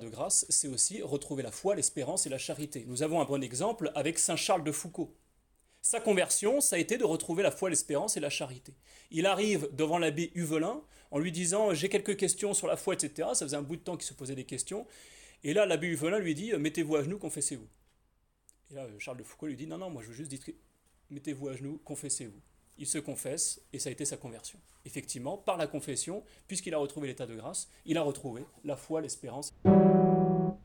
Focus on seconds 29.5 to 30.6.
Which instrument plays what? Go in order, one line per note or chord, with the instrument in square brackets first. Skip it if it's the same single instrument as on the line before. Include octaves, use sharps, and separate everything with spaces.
[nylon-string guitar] E3 F#3 G3 F#4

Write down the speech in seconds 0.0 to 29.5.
de grâce, c'est aussi retrouver la foi, l'espérance et la charité. Nous avons un bon exemple avec Saint Charles de Foucault. Sa conversion, ça a été de retrouver la foi, l'espérance et la charité. Il arrive devant l'abbé Huvelin en lui disant J'ai quelques questions sur la foi, etc. Ça faisait un bout de temps qu'il se posait des questions. Et là, l'abbé Huvelin lui dit Mettez-vous à genoux, confessez-vous. Et là, Charles de Foucault lui dit Non, non, moi je veux juste dire Mettez-vous à genoux, confessez-vous. Il se confesse et ça a été sa conversion. Effectivement, par la confession, puisqu'il a retrouvé l'état de grâce, il a retrouvé la foi, l'espérance